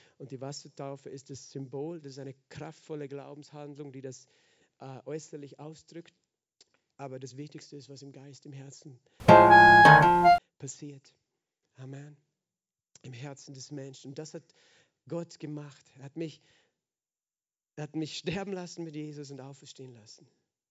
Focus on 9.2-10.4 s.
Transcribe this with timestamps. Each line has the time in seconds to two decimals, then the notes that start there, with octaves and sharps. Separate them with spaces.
9.28 A2 F3 G#3 C5
9.50 G#5
9.85 D2 D#3
10.02 F3
10.24 F5